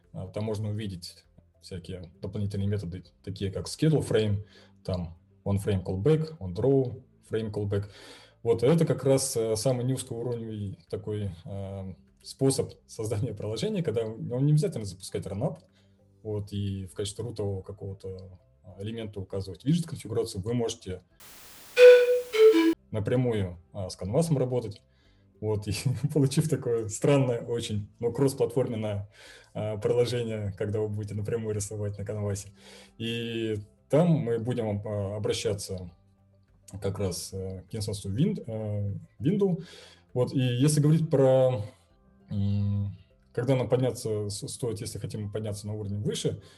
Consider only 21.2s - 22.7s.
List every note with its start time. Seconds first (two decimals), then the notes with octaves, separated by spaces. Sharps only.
21.77 B4
22.34 A4
22.53 E4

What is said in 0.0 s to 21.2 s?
а, там можно увидеть всякие дополнительные методы, такие как schedule frame, там onFrame callback, onDraw frame callback. Вот это как раз самый низкоуровневый такой способ создания приложения, когда он не обязательно запускать ранап, вот, и в качестве рутового какого-то а, элемента указывать виджет конфигурацию, вы можете